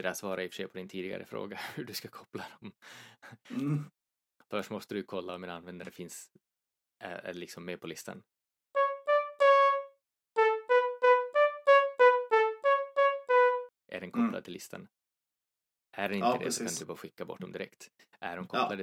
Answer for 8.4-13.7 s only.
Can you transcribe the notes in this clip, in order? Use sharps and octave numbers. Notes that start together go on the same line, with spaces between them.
C#5
D5
C#5
A4
B4
B4
D5
C#5
B4
A4
C#5
C#5
B4